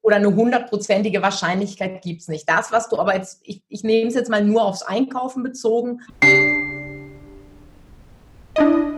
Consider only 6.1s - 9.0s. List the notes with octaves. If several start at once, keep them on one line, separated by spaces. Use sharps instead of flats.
C#3 D4 G4 C7
D4 E4 D#5